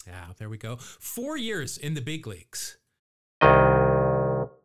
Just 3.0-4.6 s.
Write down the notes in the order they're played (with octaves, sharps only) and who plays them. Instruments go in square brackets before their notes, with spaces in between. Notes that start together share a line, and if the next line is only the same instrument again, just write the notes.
[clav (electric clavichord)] C2 D#3 D#5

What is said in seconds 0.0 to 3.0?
Yeah, there we go. Four years in the big leagues.